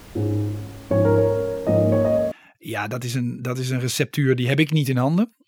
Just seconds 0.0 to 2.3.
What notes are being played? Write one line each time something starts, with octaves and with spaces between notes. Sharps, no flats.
G#2 G#3 C#4
G#2 F3 C#4 C#5
A#4
C#5
G#2 F3 A#3 C#4 D#5
C#5
D#5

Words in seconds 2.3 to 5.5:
ja, dat is een, dat is een receptuur die heb ik niet in handen.